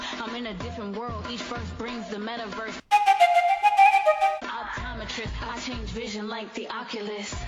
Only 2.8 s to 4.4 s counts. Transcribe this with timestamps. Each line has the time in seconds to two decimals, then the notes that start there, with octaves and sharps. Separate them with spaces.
2.92 G#5
3.06 G5
3.20 F5
3.34 F5
3.48 G5
3.63 G#5
3.77 G5
3.86 G#5
3.92 G5
4.06 D#5
4.21 G5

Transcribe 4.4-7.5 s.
Optometrist, I change vision like the Oculus.